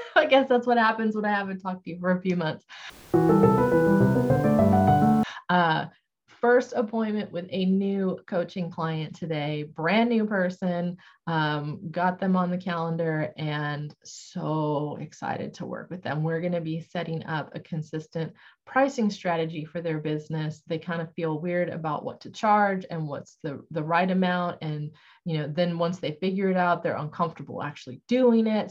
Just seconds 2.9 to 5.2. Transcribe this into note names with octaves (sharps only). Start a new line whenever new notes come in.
E3 F#4
G3 A4
C3 A4
B3 B4
E3 B4
G3
C3
B3
D3 C5
A3 D5
G2 E5
D4 F#5
D3 F#5
A3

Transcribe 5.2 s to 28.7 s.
Uh, first appointment with a new coaching client today, brand new person. Um, got them on the calendar and so excited to work with them. We're going to be setting up a consistent pricing strategy for their business. They kind of feel weird about what to charge and what's the, the right amount. And, you know, then once they figure it out, they're uncomfortable actually doing it.